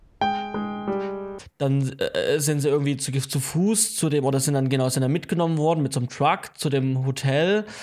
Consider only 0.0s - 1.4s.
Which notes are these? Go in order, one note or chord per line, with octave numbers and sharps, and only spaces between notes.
G#3 G5
G#3
G3